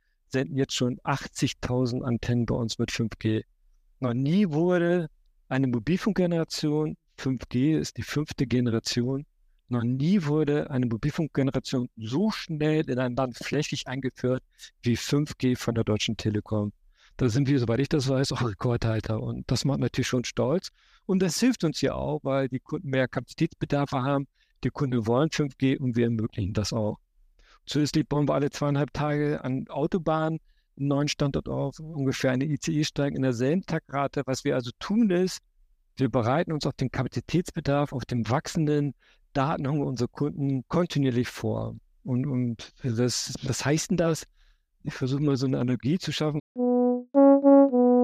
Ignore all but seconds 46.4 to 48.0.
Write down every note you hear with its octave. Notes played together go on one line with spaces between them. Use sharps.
B3
C#4
C#4
B3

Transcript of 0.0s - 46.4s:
senden jetzt schon 80.000 Antennen bei uns mit 5G. Noch nie wurde eine Mobilfunkgeneration, 5G ist die fünfte Generation. Noch nie wurde eine Mobilfunkgeneration so schnell in ein Land flächig eingeführt wie 5G von der Deutschen Telekom. Da sind wir, soweit ich das weiß, auch Rekordhalter. Und das macht natürlich schon stolz. Und das hilft uns ja auch, weil die Kunden mehr Kapazitätsbedarfe haben. Die Kunden wollen 5G und wir ermöglichen das auch. Zusätzlich bauen wir alle zweieinhalb Tage an Autobahnen einen neuen Standort auf, ungefähr eine ICE-Steige in derselben Tagrate. Was wir also tun ist, wir bereiten uns auf den Kapazitätsbedarf, auf den wachsenden Datenhunger unserer Kunden kontinuierlich vor. Und, und was, was heißt denn das? Ich versuche mal so eine Analogie zu schaffen.